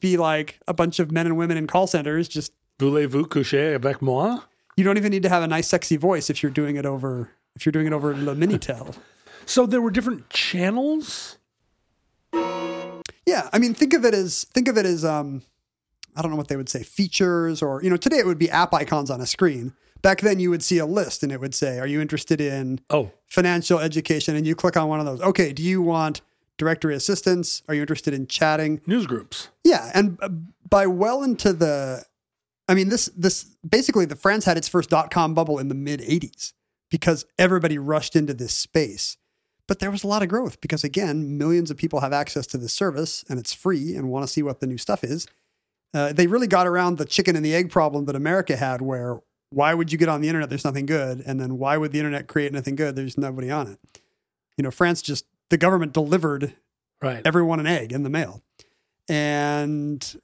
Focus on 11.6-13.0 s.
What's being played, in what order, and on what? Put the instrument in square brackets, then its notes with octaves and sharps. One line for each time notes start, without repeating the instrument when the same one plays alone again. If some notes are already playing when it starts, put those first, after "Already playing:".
[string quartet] F3 B3 C#5 [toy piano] E4 A#4 A#5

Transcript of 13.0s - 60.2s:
Yeah, I mean, think of it as think of it as um, I don't know what they would say, features or you know, today it would be app icons on a screen. Back then, you would see a list and it would say, "Are you interested in Oh, financial education?" And you click on one of those. Okay, do you want directory assistance? Are you interested in chatting? news groups. Yeah, and by well into the, I mean this this basically the France had its first dot com bubble in the mid '80s because everybody rushed into this space. But there was a lot of growth because again, millions of people have access to this service and it's free and want to see what the new stuff is. Uh, they really got around the chicken and the egg problem that America had, where why would you get on the internet? There's nothing good, and then why would the internet create anything good? There's nobody on it. You know, France just the government delivered Right. everyone an egg in the mail. And,